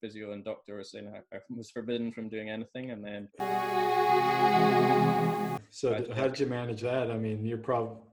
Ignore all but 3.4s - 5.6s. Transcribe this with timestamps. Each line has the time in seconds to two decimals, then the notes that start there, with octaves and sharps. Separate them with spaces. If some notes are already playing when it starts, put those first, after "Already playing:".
Already playing: B2 G3 F#4 G#4
4.07 C3 E3 G#3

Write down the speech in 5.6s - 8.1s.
so how did you manage that? I mean, you're probably